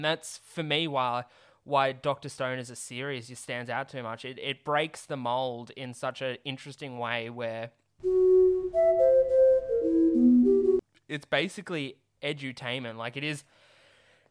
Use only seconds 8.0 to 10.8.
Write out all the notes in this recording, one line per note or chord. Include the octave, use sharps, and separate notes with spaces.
F#4
E5
C5
C5
A#4
E4
B3
G4
F#4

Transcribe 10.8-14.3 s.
it's basically edutainment. Like it is